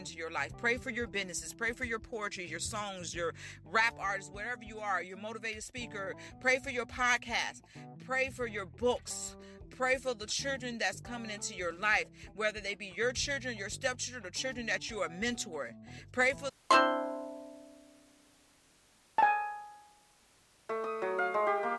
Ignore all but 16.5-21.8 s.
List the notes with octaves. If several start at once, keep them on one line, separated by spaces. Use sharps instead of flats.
C4 D4 E4 C6
G#5 A5
A3
D#6
F#3
F5
G#3
G4
A#3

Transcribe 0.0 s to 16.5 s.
into your life. Pray for your businesses. Pray for your poetry, your songs, your rap artists, wherever you are, your motivated speaker. Pray for your podcast. Pray for your books. Pray for the children that's coming into your life, whether they be your children, your stepchildren, or children that you are mentoring. Pray for